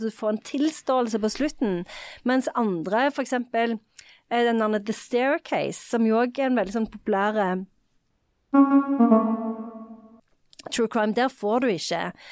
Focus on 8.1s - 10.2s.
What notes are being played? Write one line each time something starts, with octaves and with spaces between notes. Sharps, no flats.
C#4
C#4
A#3
A3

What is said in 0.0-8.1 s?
Du får en tilståelse på slutten. Mens andre, for eksempel eh, den der The Staircase, som jo òg er en veldig sånn populær eh,